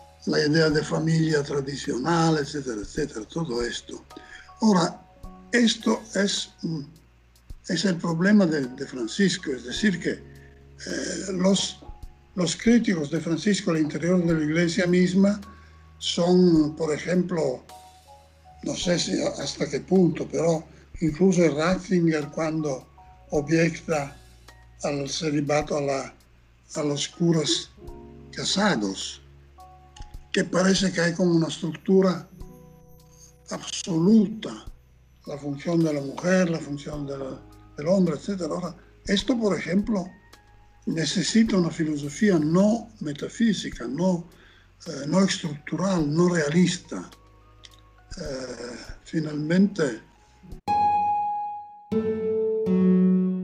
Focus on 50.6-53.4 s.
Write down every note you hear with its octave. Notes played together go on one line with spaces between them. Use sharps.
G#5
A3
F#3